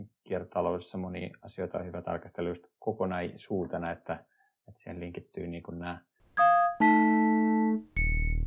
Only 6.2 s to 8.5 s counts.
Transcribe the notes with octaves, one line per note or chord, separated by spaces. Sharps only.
F5 D#6 G#6
A3 D#4 A5 B6
D#1 C#7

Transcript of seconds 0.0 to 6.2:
kiertotaloudessa monia asioita on hyvä tarkastella just kokonaisuutena, että, että siihen linkittyy niin kuin nämä